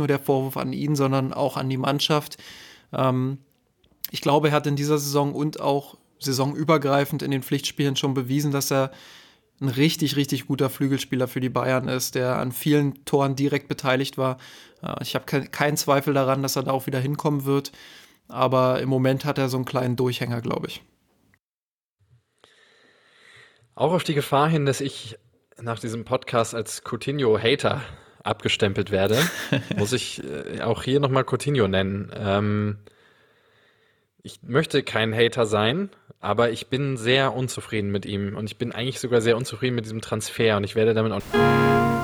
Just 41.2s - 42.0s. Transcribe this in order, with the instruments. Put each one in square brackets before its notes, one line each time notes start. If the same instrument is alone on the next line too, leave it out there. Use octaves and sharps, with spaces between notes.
[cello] G#2 C#3 [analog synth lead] A#3 [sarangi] F4 [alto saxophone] G#4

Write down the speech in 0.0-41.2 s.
nur der Vorwurf an ihn, sondern auch an die Mannschaft. Ähm, ich glaube, er hat in dieser Saison und auch saisonübergreifend in den Pflichtspielen schon bewiesen, dass er ein richtig, richtig guter Flügelspieler für die Bayern ist, der an vielen Toren direkt beteiligt war. Äh, ich habe keinen Zweifel daran, dass er da auch wieder hinkommen wird. Aber im Moment hat er so einen kleinen Durchhänger, glaube ich. Auch auf die Gefahr hin, dass ich nach diesem Podcast als Coutinho-Hater abgestempelt werde, muss ich äh, auch hier nochmal Coutinho nennen. Ähm, ich möchte kein Hater sein, aber ich bin sehr unzufrieden mit ihm und ich bin eigentlich sogar sehr unzufrieden mit diesem Transfer und ich werde damit auch